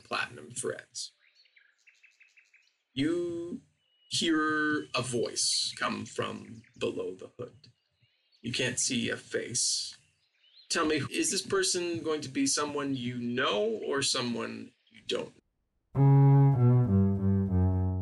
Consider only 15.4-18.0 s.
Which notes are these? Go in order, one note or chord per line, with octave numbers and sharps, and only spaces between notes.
C#3
B2
G2
G2
F#2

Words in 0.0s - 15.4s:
platinum threads. You hear a voice come from below the hood. You can't see a face. Tell me, is this person going to be someone you know or someone you don't